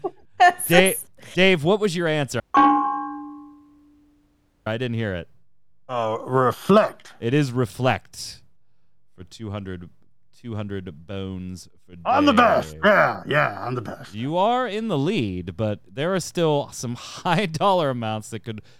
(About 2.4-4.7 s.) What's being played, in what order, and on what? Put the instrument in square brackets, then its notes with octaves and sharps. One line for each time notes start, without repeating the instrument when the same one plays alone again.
[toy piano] D4 C6 C#6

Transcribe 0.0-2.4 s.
Dave, Dave, what was your answer?